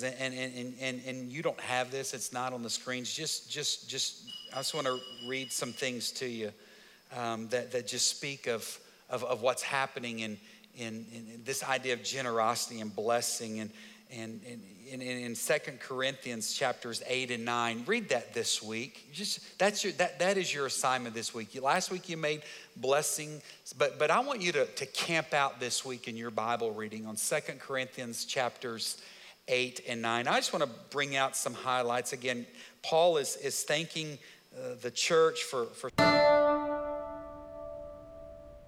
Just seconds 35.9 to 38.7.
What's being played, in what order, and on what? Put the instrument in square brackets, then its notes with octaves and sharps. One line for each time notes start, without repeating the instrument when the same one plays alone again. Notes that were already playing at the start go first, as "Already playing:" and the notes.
[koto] D4 [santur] D5 E5